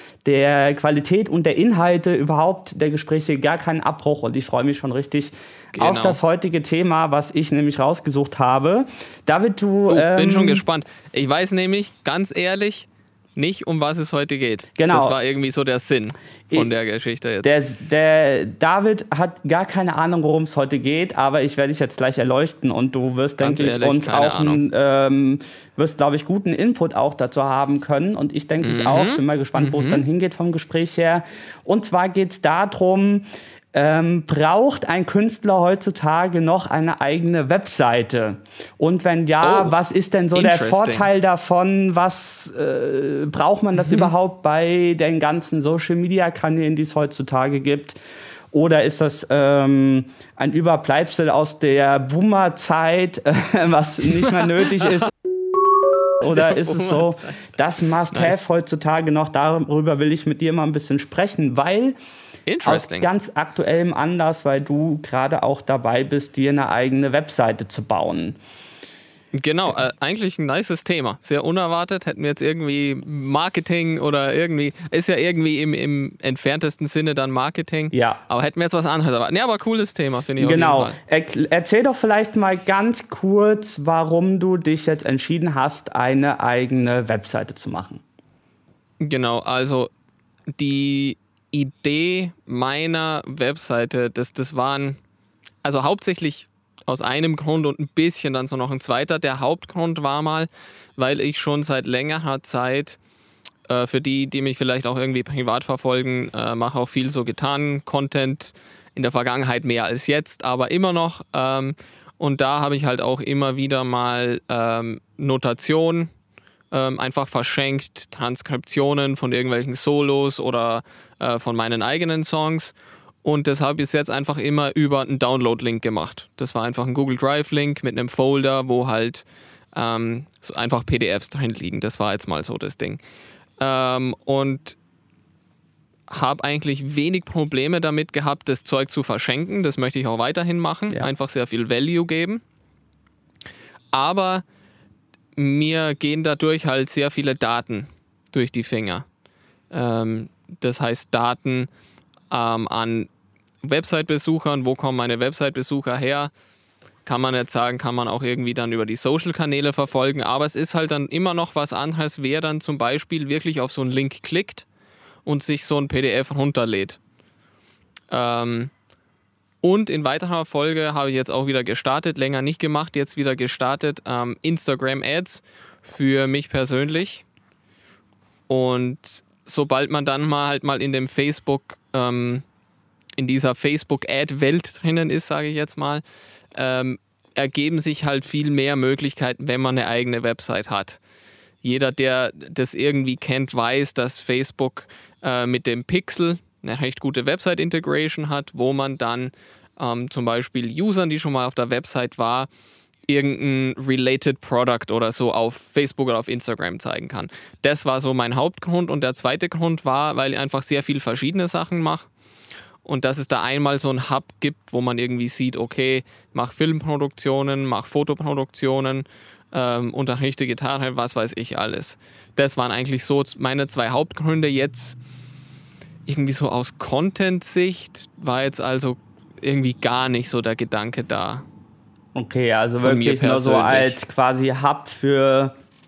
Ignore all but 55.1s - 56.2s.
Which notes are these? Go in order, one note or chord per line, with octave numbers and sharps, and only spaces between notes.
F#4
G4 C#6
C#6
D6
C#5
E6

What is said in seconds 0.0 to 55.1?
der Qualität und der Inhalte überhaupt der Gespräche gar keinen Abbruch und ich freue mich schon richtig genau. auf das heutige Thema, was ich nämlich rausgesucht habe. David, du. Oh, ähm, bin schon gespannt. Ich weiß nämlich, ganz ehrlich, nicht, um was es heute geht. Genau. Das war irgendwie so der Sinn von der Geschichte jetzt. Der, der David hat gar keine Ahnung, worum es heute geht, aber ich werde dich jetzt gleich erleuchten und du wirst, denke ich, uns auch einen, ähm, wirst, glaube ich, guten Input auch dazu haben können. Und ich denke mhm. ich auch. Bin mal gespannt, wo es mhm. dann hingeht vom Gespräch her. Und zwar geht es darum, ähm, braucht ein Künstler heutzutage noch eine eigene Webseite? Und wenn ja, oh, was ist denn so der Vorteil davon? Was äh, braucht man das mhm. überhaupt bei den ganzen Social-Media-Kanälen, die es heutzutage gibt? Oder ist das ähm, ein Überbleibsel aus der Boomer-Zeit, äh, was nicht mehr nötig ist?